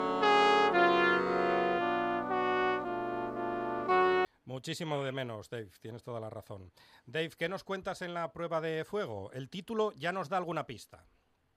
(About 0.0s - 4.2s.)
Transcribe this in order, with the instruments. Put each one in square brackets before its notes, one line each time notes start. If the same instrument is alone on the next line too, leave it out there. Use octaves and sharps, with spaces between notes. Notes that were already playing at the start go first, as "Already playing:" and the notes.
Already playing: [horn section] F#2 D3 F#3 A3 C#4
G#4
F#2 C#3 F#3 B3 F4
F4
B2 F#3 B3 D4
F#4
B2 A3 D4 F4
F4
F#2 D3 F#3 F#4